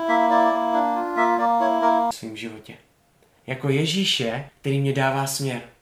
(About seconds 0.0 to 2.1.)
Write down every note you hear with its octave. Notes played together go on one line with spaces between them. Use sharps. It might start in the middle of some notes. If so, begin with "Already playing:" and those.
Already playing: E4
A#3 E5
E4 D5
A#3
D4
F4
A#3 E5
A#3 D5
E4 C#5
A#3 A#4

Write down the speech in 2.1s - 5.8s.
svém životě. Jako Ježíše, který mě dává směr,